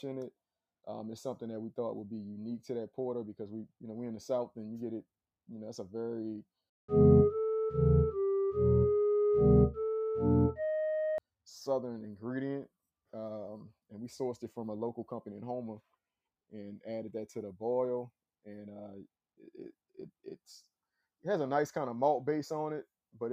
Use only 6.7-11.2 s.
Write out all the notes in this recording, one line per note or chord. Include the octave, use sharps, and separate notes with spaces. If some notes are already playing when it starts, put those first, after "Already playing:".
F2 C#3 E3 G#3 B3 G#4
A4
D#2 C#3 E3 A4
G4
E2 B2 F#3 G#4
D2 C3 D#3 G3 B3
A4
E2 B2 F#3 A#3 D4
D#5